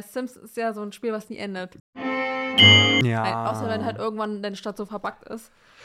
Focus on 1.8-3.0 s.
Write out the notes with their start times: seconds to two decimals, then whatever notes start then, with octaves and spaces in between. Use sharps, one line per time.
1.97 C4 A4
2.58 G#2 A#3 C#4 C7 F#7 G7